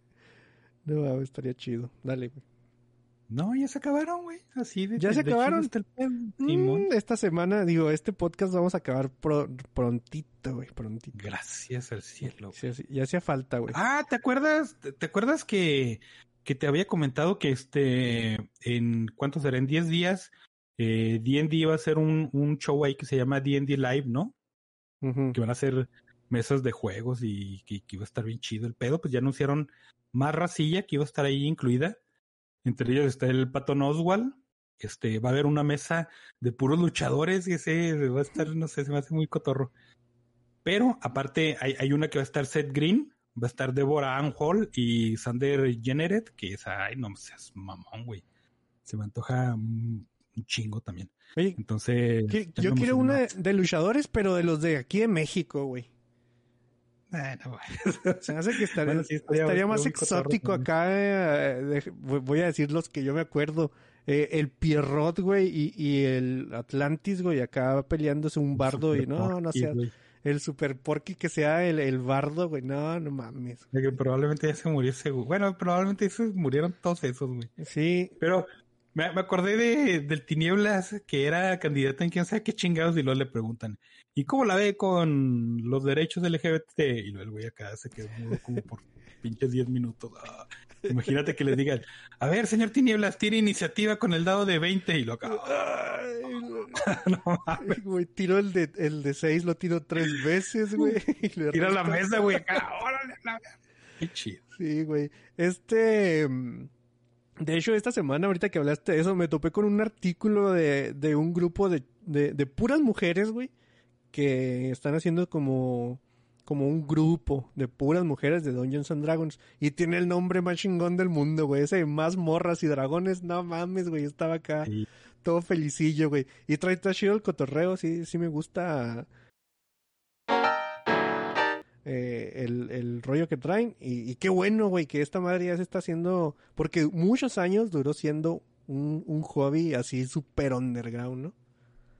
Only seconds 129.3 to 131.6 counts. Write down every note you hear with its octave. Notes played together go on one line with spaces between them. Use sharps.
A#3 C#4 F#4 A#4
D#5 G5 A5 A#5 E6 F6
G2 A#2 D3 E3 F#3
D#4 G4 A#4 D5 A5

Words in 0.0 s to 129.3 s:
No, estaría chido. Dale, güey. No, ya se acabaron, güey. Así de ¿Ya se de acabaron? está el. Mm, esta semana, digo, este podcast vamos a acabar pro- prontito, güey, prontito. Gracias al cielo. Sí, sí, ya hacía falta, güey. Ah, ¿te acuerdas? ¿Te, te acuerdas que, que te había comentado que este, en, ¿cuánto será? En 10 días, eh, D&D iba a hacer un, un show ahí que se llama D&D Live, ¿no? Que van a hacer mesas de juegos y que, que iba a estar bien chido el pedo. Pues ya anunciaron más racilla que iba a estar ahí incluida. Entre ellos está el Patton Oswald. Este, va a haber una mesa de puros luchadores y ese va a estar, no sé, se me hace muy cotorro. Pero aparte hay, hay una que va a estar Seth Green, va a estar Deborah Ann Hall y Sander Jenneret, que es, ay, no seas mamón, güey. Se me antoja un chingo también. Oye, Entonces. que- yo quiero una de luchadores, pero de los de aquí de México, güey. Ah, no, güey. Se me hace que estaría, Bueno, sí, estaría- estaría más cotorro exótico acá. eh, de- voy a decir los que yo me acuerdo. Eh, el Pierrot, güey, y, y el Atlantis, güey, acá peleándose un bardo. y no, no sea el Super Porky que sea el, el bardo, güey. No, no mames. Que probablemente ya se murió ese güey. Bueno, probablemente esos murieron todos esos, güey. Sí, Pero me, me acordé de, del Tinieblas, que era candidata en quién sabe qué chingados, y luego le preguntan, ¿y cómo la ve con los derechos LGBT? Y luego el güey acá se quedó mudo como por pinches 10 minutos. Ah, imagínate que les digan, a ver, señor Tinieblas, tiene iniciativa con el dado de 20, y lo acá. no mames, güey, tiro el de, el de seis, lo tiro tres veces, güey. tira la mesa, güey, acá, órale, la. Qué chido. Sí, güey. Este. mm, De hecho, esta semana, ahorita que hablaste de eso, me topé con un artículo de, de un grupo de, de, de puras mujeres, güey, que están haciendo como, como un grupo de puras mujeres de Dungeons and Dragons. Y tiene el nombre más chingón del mundo, güey. Ese de más morras y dragones. No mames, güey. Estaba acá Sí. todo felicillo, güey. Y trae chido el cotorreo, sí, sí me gusta